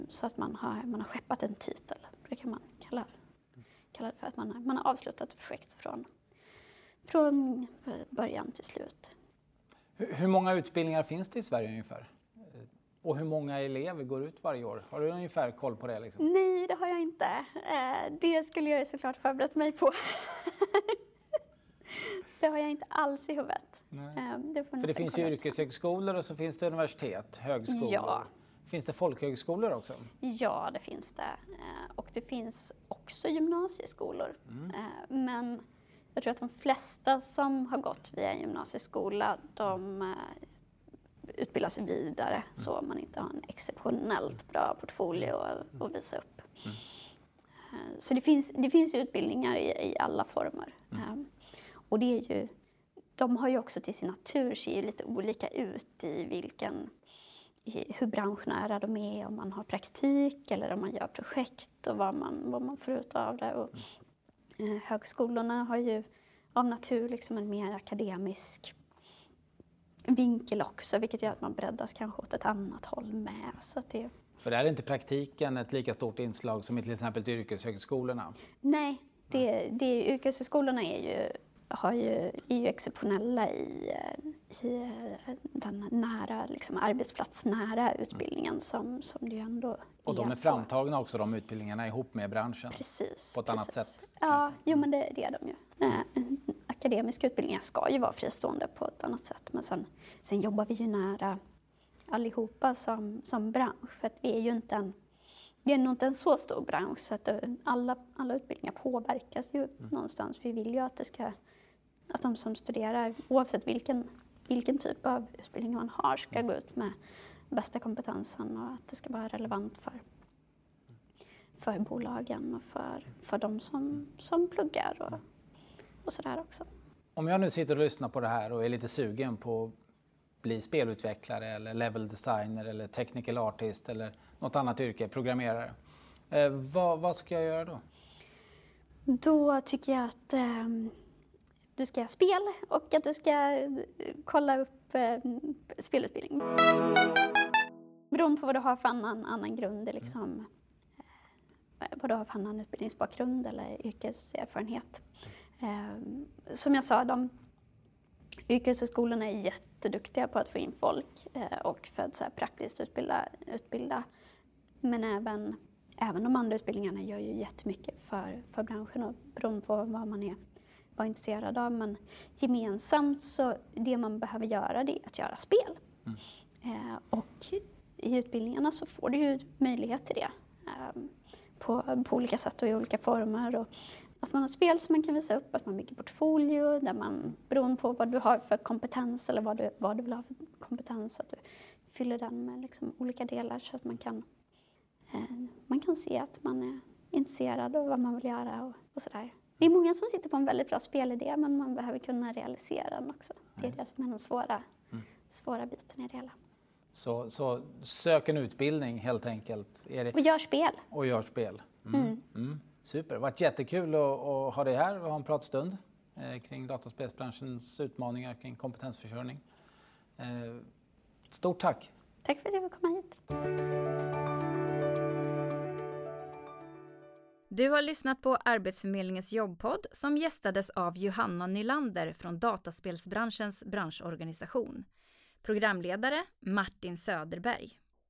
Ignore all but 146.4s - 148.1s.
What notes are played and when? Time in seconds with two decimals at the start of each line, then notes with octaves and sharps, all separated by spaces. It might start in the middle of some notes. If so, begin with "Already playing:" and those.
Already playing: E3 G#3 B3
146.58 E5
146.96 F#5
147.16 G5
147.35 G#5
147.54 A5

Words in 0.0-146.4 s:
så att man har, man har skeppat en titel, det kan man kalla, kalla det för. Att man, man har avslutat ett projekt från, från början till slut. Hur många utbildningar finns det i Sverige ungefär? Och hur många elever går ut varje år? Har du ungefär koll på det? Liksom? Nej, det har jag inte. Eh, det skulle jag såklart förberett mig på. det har jag inte alls i huvudet. Eh, det För det finns ju yrkeshögskolor och så finns det universitet, högskolor. Ja. Finns det folkhögskolor också? Ja, det finns det. Eh, och det finns också gymnasieskolor. Mm. Men jag tror att de flesta som har gått via gymnasieskola, de eh, utbildar sig vidare mm. så man inte har en exceptionellt bra portfolio att, att visa upp. Mm. Eh, så det finns, det finns utbildningar i, i alla former. Mm. Eh, och det är ju, de har ju också till sin natur ser ju lite olika ut i vilken i hur branschnära de är, om man har praktik eller om man gör projekt och vad man, vad man får ut av det. Och Eh, högskolorna har ju av natur liksom en mer akademisk vinkel också, vilket gör att man breddas kanske åt ett annat håll med. Så att det... För där är inte praktiken ett lika stort inslag som i till exempel yrkeshögskolorna? Nej, det, det, yrkeshögskolorna är ju, har ju, är ju exceptionella i, i den nära, liksom arbetsplatsnära utbildningen som, som det ju ändå och de är framtagna så. också, de utbildningarna, ihop med branschen? Precis. På ett precis. annat sätt? Ja, jo men det, det är de ju. Mm. Akademiska utbildningar ska ju vara fristående på ett annat sätt. Men sen, sen jobbar vi ju nära allihopa som, som bransch. För att vi är ju inte en, det är nog inte en så stor bransch så att alla, alla utbildningar påverkas ju mm. någonstans. Vi vill ju att det ska, att de som studerar, oavsett vilken, vilken typ av utbildning man har, ska mm. gå ut med bästa kompetensen och att det ska vara relevant för, för bolagen och för, för de som, som pluggar och, och sådär också. Om jag nu sitter och lyssnar på det här och är lite sugen på att bli spelutvecklare eller level designer eller technical artist eller något annat yrke, programmerare. Eh, vad, vad, ska jag göra då? Då tycker jag att eh, du ska göra spel och att du ska kolla upp eh, spelutbildning